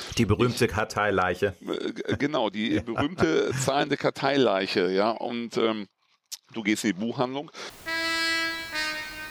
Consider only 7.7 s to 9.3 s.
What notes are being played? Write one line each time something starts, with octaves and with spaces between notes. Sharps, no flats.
E4
D#4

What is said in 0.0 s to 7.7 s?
Die berühmte ich, Karteileiche. Äh, genau, die berühmte zahlende Karteileiche, ja. Und ähm, Du gehst in die Buchhandlung,